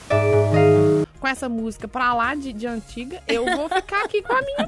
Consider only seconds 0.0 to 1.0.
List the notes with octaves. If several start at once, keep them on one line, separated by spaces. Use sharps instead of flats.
G#2 D5 E5
G#2
D#3 D#5 F5
F#3